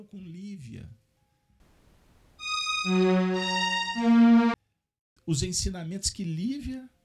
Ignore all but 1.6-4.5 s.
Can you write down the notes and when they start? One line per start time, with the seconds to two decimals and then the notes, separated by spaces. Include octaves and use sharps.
2.37 D#6
2.83 F#3
3.31 A#5
3.94 A#3